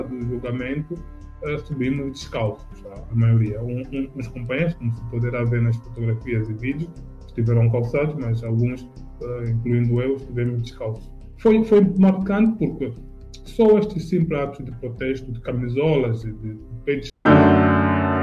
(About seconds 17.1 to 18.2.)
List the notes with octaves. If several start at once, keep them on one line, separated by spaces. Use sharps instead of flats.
F#2 D3 A3 D4 G6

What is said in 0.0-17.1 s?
do julgamento, uh, subimos descalços, a maioria. Um, um, uns companheiros, como se poderá ver nas fotografias e vídeos, estiveram calçados, mas alguns, uh, incluindo eu, estivemos descalços. Foi, foi marcante porque só estes simples atos de protesto, de camisolas e de peitos